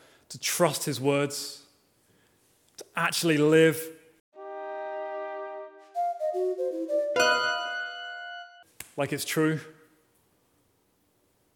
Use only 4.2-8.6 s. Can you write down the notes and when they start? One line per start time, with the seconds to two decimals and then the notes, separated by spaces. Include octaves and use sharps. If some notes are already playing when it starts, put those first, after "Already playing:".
4.38 D#4 G4
5.95 F5
6.20 D#5
6.34 F#4
6.58 C5
6.72 E4
6.88 D5
7.16 B4 D#5 F5 F#6